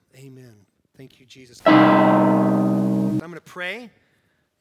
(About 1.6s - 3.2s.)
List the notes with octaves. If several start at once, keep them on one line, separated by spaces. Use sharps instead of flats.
C2 D#4 E5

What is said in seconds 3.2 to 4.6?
I'm going to pray.